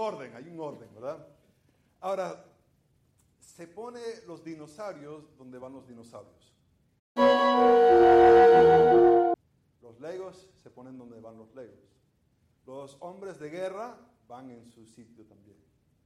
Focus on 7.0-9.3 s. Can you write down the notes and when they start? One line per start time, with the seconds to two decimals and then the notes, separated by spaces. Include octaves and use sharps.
7.18 B3 C#5 B5
7.55 A#4 F#5
7.90 F4
8.53 E2
8.92 F4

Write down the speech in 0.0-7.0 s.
orden, hay un orden, ¿verdad? Ahora, se pone los dinosaurios donde van los dinosaurios.